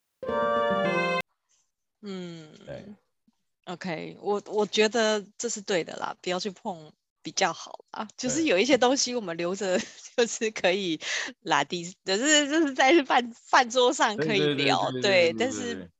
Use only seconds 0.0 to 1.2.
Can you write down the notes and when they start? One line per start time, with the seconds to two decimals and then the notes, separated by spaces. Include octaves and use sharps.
0.23 C5
0.28 A#3 A#4 D5
0.42 A#3 A#4
0.56 A#3 A#4
0.70 G3 G4
0.84 F3 F4 C5